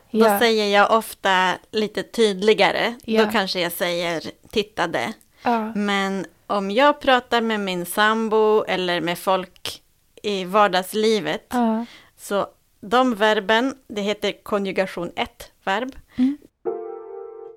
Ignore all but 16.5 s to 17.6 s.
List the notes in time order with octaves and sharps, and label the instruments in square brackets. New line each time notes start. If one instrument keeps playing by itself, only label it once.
[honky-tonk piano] F4 G4 A4 A#4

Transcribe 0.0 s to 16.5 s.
då Ja. säger jag ofta lite tydligare. Ja. Då kanske jag säger tittade. Ja. Men om jag pratar med min sambo eller med folk i vardagslivet, så de verben, det heter konjugation 1 verb, Mm.